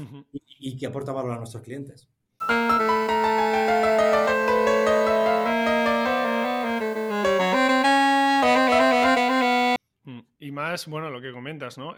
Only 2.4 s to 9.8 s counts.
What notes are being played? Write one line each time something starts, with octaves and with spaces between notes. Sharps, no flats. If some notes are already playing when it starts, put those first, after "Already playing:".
Already playing: E6
A#3 F6
E6
A3
B5
A3 A#5
A5
G#5
G5
F5
E5
D#5
D5
A3 C5
B4
C#5
D#5
E5
F5
A#3 E5
D#5
D5
B3 C5
A#3
B3
A#3
A3
A3
G#3
G3 C#5
F#3
C4
C4
C#4
B3 D#5
C4
B3 E5
C4
B3
C4 F5
B3
C4
B3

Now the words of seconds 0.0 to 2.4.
y, que aporta valor a nuestros clientes.